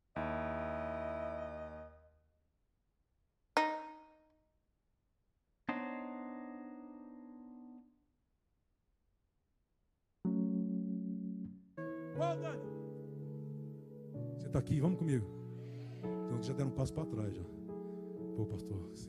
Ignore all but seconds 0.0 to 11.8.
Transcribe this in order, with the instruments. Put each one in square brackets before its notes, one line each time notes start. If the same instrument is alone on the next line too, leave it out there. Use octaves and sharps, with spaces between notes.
[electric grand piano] D#2 [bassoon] E4 [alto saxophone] D#5
[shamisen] D#4
[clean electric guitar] B3 D4 D#4 C5 C#5 D#5
[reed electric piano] F#3 A3 C#4